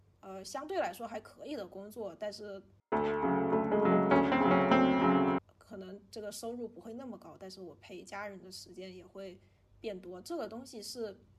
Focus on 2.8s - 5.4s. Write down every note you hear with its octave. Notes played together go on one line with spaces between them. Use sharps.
D2 A3
C#3 F#3
D2 A3
G#3
C#3 F#3
G#3
D2 C#4
C4
C#3 F#3
C#4
D2 C4
C#3 F#3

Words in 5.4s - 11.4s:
可能这个收入不会那么高，但是我陪家人的时间也会变多。这个东西是，